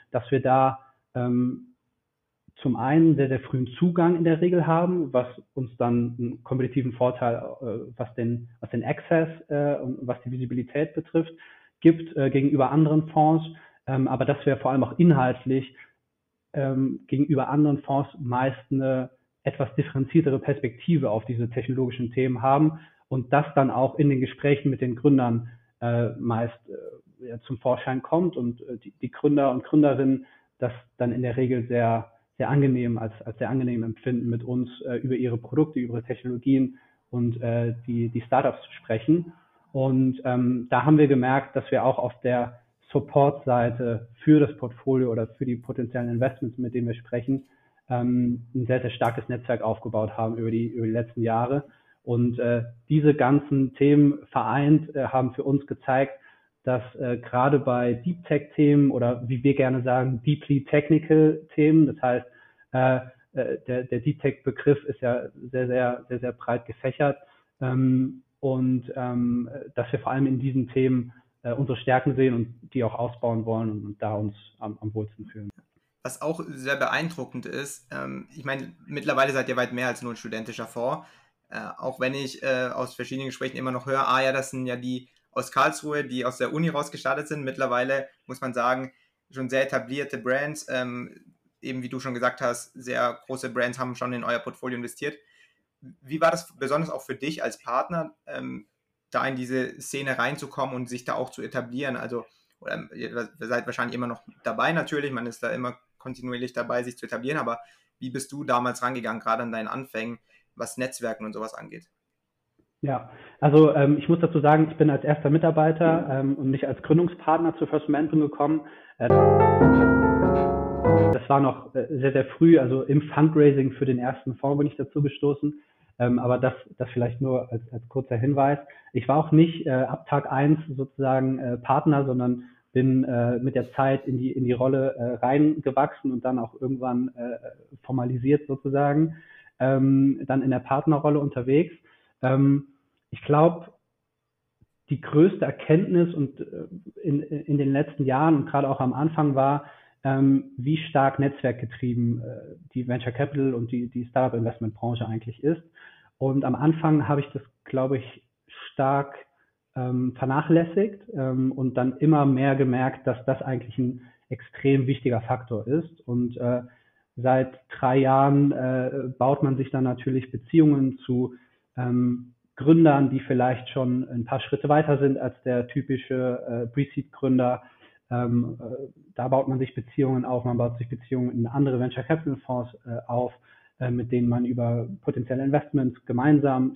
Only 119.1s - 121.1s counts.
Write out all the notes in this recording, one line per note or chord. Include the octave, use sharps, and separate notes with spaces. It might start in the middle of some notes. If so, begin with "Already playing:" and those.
Already playing: G2 D3 F3 G4
G#4
A4
D2 C3 E3 A#4
A#4
A4
C#2 C#3 F#3
G#2 E3 B4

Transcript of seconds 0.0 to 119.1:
dass wir da ähm, zum einen sehr, sehr frühen Zugang in der Regel haben, was uns dann einen kompetitiven Vorteil, äh, was den, was den Access äh, und was die Visibilität betrifft, gibt gegenüber anderen Fonds, ähm, aber dass wir vor allem auch inhaltlich ähm, gegenüber anderen Fonds meist eine etwas differenziertere Perspektive auf diese technologischen Themen haben und das dann auch in den Gesprächen mit den Gründern äh, meist äh, zum Vorschein kommt und äh, die, die Gründer und Gründerinnen das dann in der Regel sehr sehr angenehm als als sehr angenehm empfinden mit uns äh, über ihre Produkte über ihre Technologien und äh, die die Startups zu sprechen. Und ähm, da haben wir gemerkt dass wir auch auf der Support-Seite für das Portfolio oder für die potenziellen Investments, mit denen wir sprechen, ähm, ein sehr, sehr starkes Netzwerk aufgebaut haben über die, über die letzten Jahre. Und äh, diese ganzen Themen vereint äh, haben für uns gezeigt, dass äh, gerade bei Deep Tech Themen oder wie wir gerne sagen, deeply technical Themen, das heißt, äh, äh, der, der Deep Tech Begriff ist ja sehr, sehr, sehr, sehr breit gefächert ähm, und ähm, dass wir vor allem in diesen Themen äh, unsere Stärken sehen und die auch ausbauen wollen und, und da uns am, am wohlsten fühlen. Was auch sehr beeindruckend ist, ähm, ich meine, mittlerweile seid ihr weit mehr als nur ein studentischer Fonds. Äh, auch wenn ich äh, aus verschiedenen Gesprächen immer noch höre, ah ja, das sind ja die aus Karlsruhe, die aus der Uni rausgestartet sind. Mittlerweile muss man sagen, schon sehr etablierte Brands, ähm, eben wie du schon gesagt hast, sehr große Brands haben schon in euer Portfolio investiert. Wie war das besonders auch für dich als Partner? Ähm, da in diese Szene reinzukommen und sich da auch zu etablieren. Also, oder, ihr seid wahrscheinlich immer noch dabei natürlich, man ist da immer kontinuierlich dabei, sich zu etablieren, aber wie bist du damals rangegangen, gerade an deinen Anfängen, was Netzwerken und sowas angeht? Ja, also ähm, ich muss dazu sagen, ich bin als erster Mitarbeiter ähm, und nicht als Gründungspartner zu First Momentum gekommen. Äh,